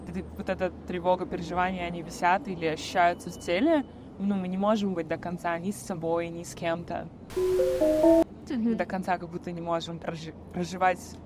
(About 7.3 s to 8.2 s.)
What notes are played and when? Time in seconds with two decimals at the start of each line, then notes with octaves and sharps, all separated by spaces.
7.36 F#4
7.59 C5
7.81 D#4 D#5
8.03 E4 E5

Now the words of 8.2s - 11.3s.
Mm-hmm. До конца как будто не можем прожи- проживать